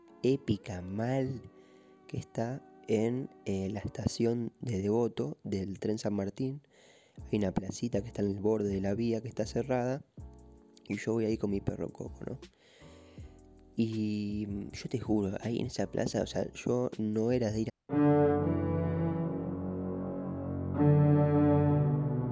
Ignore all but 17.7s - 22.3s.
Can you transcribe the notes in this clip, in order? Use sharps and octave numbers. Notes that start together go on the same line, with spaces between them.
F#1 F#2 D3
E3
D3
C2 B2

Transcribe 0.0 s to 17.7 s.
épica mal que está en eh, la estación de Devoto del tren San Martín. Hay una placita que está en el borde de la vía que está cerrada y yo voy ahí con mi perro Coco, ¿no? Y yo te juro, ahí en esa plaza, o sea, yo no era de ir